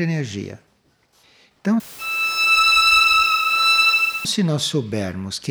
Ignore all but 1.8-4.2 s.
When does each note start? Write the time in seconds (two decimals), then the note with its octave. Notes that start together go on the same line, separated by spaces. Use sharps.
2.05 E6
3.48 E6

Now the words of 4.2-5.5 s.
se nós soubermos que